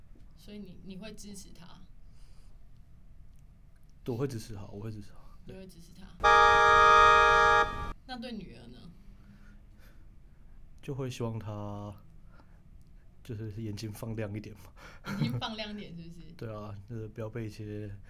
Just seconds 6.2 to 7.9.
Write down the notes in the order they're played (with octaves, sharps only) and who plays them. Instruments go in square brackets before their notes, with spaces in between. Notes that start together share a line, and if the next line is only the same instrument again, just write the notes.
[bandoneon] G#4 A#4 D#5 G#5 D6 D#6